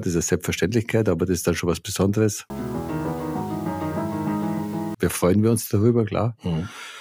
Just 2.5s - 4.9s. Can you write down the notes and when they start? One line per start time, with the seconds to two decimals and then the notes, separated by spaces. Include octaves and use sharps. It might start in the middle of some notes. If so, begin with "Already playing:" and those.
Already playing: C#2 E4
2.59 B2
2.74 E2
2.89 D#3
3.04 E2 B3
3.20 D#3 D#4
3.35 G#2 F#4
3.50 E3 D#4
3.65 F#2 D#4
3.81 D#3 D#4
3.91 D#4
3.96 G#2 E4
4.12 D#3
4.27 G#2 D#4
4.42 E3
4.57 G#2
4.73 E3